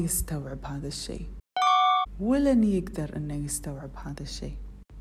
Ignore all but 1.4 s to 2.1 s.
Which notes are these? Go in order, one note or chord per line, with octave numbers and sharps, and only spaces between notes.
F#5
D6
C#6